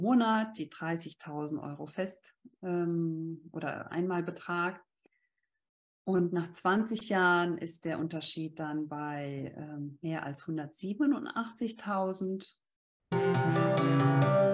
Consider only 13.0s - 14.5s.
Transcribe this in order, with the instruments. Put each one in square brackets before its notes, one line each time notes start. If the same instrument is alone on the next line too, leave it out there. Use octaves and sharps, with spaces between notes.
[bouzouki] C3 [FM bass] F3
[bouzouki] C3
[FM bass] E3
[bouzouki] G3
[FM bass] C#3 [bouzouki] E3
[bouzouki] C3
G3